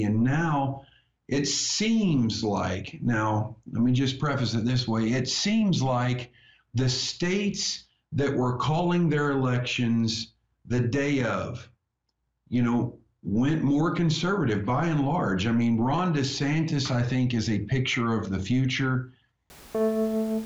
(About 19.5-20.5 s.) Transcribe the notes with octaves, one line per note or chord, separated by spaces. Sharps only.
A3